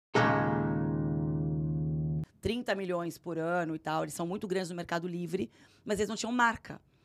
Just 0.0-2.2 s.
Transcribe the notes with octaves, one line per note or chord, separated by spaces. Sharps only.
D#2 A#2 C#3 G#3 A4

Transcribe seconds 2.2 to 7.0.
30 milhões por ano e tal. Eles são muito grandes no Mercado Livre, mas eles não tinham marca.